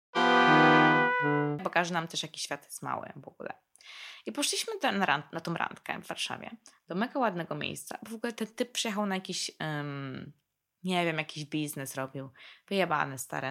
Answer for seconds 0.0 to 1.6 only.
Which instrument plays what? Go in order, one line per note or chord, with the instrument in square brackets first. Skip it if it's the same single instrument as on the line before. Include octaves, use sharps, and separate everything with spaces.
[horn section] F3 B3 G4 [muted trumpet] B4
[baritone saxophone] D#3
D3